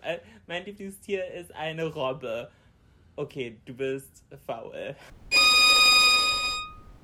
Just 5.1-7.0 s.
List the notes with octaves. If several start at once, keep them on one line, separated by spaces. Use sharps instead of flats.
D#6 D#7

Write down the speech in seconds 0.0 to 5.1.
Äh, mein Lieblingstier ist eine Robbe. Okay, du bist faul.